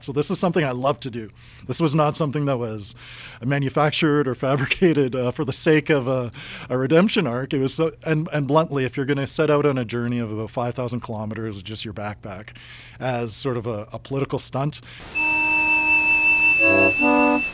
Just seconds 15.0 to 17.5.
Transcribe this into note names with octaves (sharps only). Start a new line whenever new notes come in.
D#4 E7
G2 E4 C#5
B3 D4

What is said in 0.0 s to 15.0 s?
So this is something I love to do. This was not something that was manufactured or fabricated uh, for the sake of a, a redemption arc. It was so, and, and bluntly, if you're going to set out on a journey of about 5,000 kilometers with just your backpack as sort of a, a political stunt,